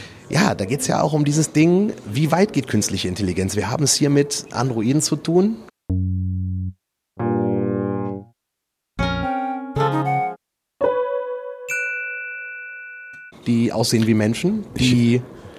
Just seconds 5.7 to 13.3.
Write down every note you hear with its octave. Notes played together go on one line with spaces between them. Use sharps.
F#2
G2 A#2
A#1 F2 C#4 A#4
C4 G5
C#3 F3 G#3 A4
D#4
F#5
B4 C#5
F#6 D7 E7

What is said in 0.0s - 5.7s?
ja, da geht es ja auch um dieses Ding, wie weit geht künstliche Intelligenz? Wir haben es hier mit Androiden zu tun,